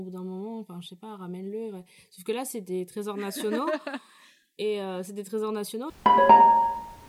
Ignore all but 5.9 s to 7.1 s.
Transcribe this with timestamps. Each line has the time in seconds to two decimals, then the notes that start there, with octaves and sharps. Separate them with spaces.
6.06 B5
6.18 C#5
6.29 A#5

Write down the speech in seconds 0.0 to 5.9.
bout d'un moment, enfin, je sais pas, ramène-le. Sauf que là, c'est des trésors nationaux, et euh, c'est des trésors nationaux,